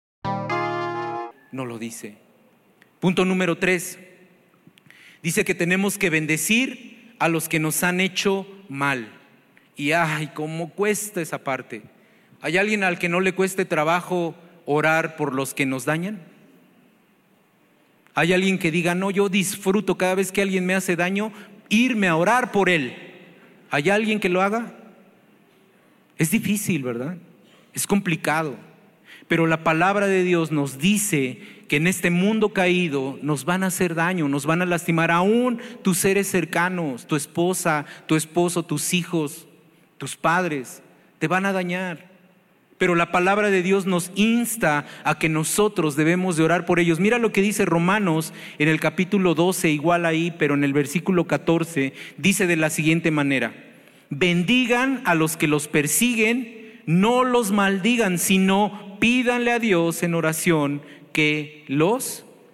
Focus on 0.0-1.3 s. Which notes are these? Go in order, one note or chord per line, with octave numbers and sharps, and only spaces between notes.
F2 A#2 D#3 G3
D#4 F4 G#4 C6 D6
A#3 E4 G#5